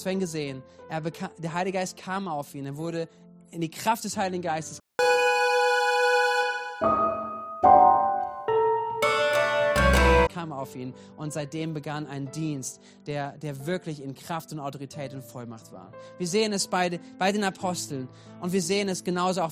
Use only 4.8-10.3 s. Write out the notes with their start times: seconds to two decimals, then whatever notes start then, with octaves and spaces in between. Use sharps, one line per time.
4.99 B4 G#5 F#6
6.81 E5 D#6
7.63 D5 F#5 G5 A#5 C6
8.48 A4 A#5
9.02 D4 C#6 E6 C#7
9.33 A3 D4
9.76 C2 F3 C#4 G6
9.93 E3 F#3 B4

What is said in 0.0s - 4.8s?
es vorhin gesehen. der Heilige Geist kam auf ihn. Er wurde in die Kraft des Heiligen Geistes